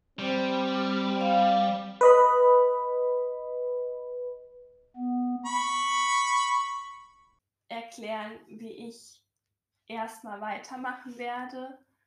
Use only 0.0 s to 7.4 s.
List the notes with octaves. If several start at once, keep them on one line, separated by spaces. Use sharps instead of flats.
G3 C4
F5
B4 D#5 B5
B3
B5 C#6